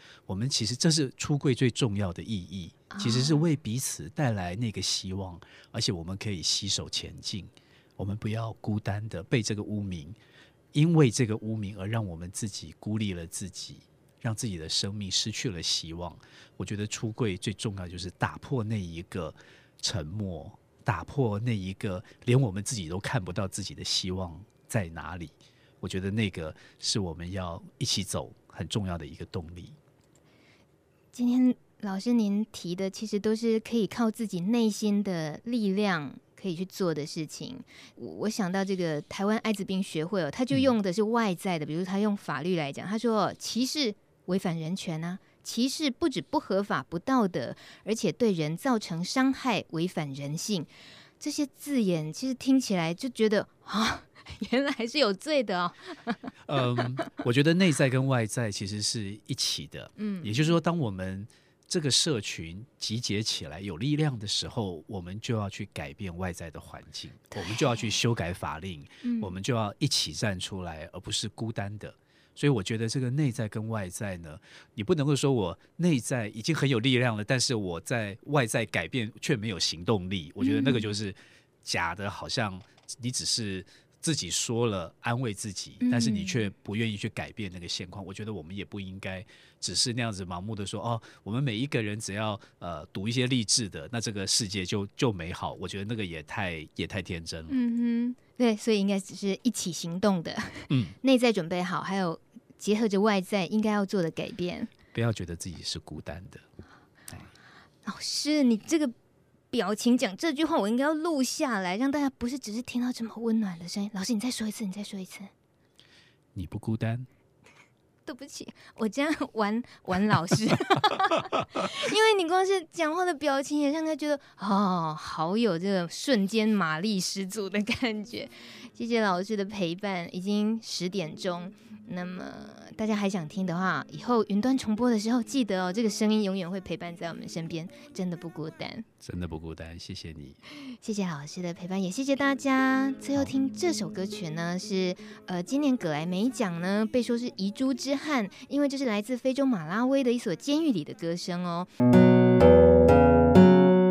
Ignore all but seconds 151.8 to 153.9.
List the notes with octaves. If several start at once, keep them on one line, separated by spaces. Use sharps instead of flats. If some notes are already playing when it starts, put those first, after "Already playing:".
Already playing: B2
F#3
E2
C#3
F#3